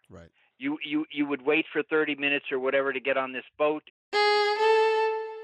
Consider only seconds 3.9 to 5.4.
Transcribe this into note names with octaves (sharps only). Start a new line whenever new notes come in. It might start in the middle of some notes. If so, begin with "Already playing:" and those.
G#4
A4